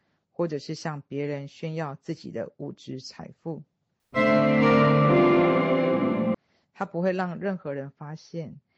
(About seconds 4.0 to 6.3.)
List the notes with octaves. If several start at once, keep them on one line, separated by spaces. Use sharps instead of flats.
D3 A3 C4 C5 E5
A#4 D5
E3 G3 C4 D4 F4
A#2 F3 A3 C4 D4